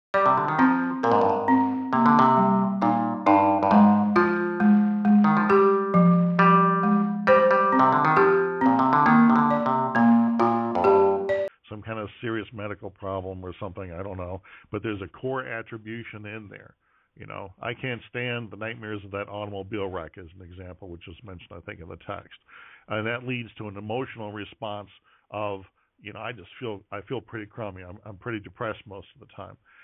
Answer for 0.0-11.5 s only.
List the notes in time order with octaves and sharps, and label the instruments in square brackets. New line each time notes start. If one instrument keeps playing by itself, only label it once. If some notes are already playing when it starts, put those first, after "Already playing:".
[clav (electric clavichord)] G3 [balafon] D5
[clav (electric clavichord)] C3
D3
D#3
[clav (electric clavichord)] F3 [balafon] C4
[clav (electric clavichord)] A#2 [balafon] A#4
[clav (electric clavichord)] G#2
G2
G#2
[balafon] C4
[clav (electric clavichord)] C3 [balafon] A#3
[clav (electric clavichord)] D3
C3
[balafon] G3
[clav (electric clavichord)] A#2 [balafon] D#4
[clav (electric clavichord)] G2 [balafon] D#4
[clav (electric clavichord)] G2
[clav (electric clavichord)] G#2 [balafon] G#3
[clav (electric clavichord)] F3 [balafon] F4
[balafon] G#3
G#3
[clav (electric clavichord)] D#3
F3
[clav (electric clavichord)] G3 [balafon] G4
[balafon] F3
[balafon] F3 [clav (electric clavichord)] G3
[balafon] G#3
[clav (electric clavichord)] G3 [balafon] C5
[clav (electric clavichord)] G3
[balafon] C4
[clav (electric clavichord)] C3
D3
D#3
[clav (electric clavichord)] F3 [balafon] G4
[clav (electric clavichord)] A#2 [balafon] C4
[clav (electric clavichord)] C3
D3
[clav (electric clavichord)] D#3 [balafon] A#3
[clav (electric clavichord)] C3
D3
[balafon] D5
[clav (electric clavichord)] C3
[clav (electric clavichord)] A#2 [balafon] A#3
[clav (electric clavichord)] A#2 [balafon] F4
[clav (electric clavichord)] F2
[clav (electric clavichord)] G2 [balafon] G4
[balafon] D5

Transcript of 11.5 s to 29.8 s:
some kind of serious medical problem or something, I don't know, but there's a core attribution in there. You know, I can't stand the nightmares of that automobile wreck, as an example, which was mentioned, I think, in the text, and that leads to an emotional response of, you know, I just feel I feel pretty crummy. I'm I'm pretty depressed most of the time,